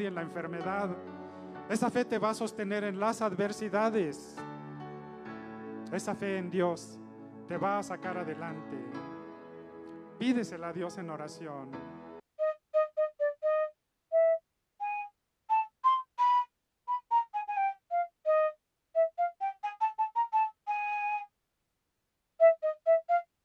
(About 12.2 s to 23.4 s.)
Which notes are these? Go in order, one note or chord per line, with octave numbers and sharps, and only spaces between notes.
D#5
D#5
D#5
D5
D#5
E5
G#5
A5
C6
B5
B5
A#5
G#5
G#5
G5
F5
D#5
E5
F5
G5
G#5
A5
A5
A#5
A5
G#5
E5
D#5
E5
F5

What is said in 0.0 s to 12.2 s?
y en la enfermedad. Esa fe te va a sostener en las adversidades. Esa fe en Dios te va a sacar adelante. Pídesela a Dios en oración.